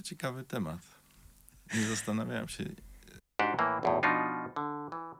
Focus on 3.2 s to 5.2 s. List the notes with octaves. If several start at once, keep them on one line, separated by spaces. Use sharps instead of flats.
G#2 D4 F#4 G4 C5 F#5
A2 E3 A#3
B1 E2 A2
B2 F3 D4 D#4 F4
D3
E3